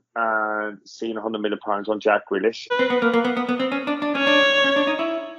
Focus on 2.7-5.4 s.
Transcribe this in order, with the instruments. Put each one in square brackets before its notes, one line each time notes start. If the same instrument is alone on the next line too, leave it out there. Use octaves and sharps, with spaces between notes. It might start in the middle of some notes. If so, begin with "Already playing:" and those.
Already playing: [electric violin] B4
[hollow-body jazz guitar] C4
B3
A#3
A#3
B3
B3
B3
C4
C#4
D4
D4
[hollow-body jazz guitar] C#4 [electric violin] C#5
[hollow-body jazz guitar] D4
C#4
D4
D#4
E4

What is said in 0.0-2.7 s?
and seen 100 million pounds on Jack Grealish